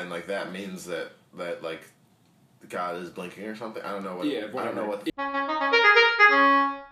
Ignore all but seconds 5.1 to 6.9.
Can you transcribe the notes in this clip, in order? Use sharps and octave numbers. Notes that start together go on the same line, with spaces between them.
C#4
C#4
D#4
C#4
A#4
G#4
A#4
G#4
C#4